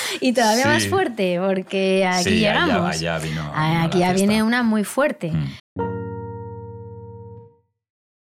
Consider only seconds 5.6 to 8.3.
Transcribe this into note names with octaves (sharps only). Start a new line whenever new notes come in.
F#2 A2 A#4 A#5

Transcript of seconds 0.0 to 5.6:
y todavía sí. más fuerte porque aquí sí, llegamos. allá, allá vino, aquí ya viene una muy fuerte. Mm.